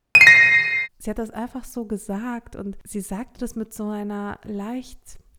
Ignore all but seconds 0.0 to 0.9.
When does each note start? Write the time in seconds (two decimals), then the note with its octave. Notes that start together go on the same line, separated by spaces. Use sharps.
0.15 D#7
0.21 C7
0.27 A#6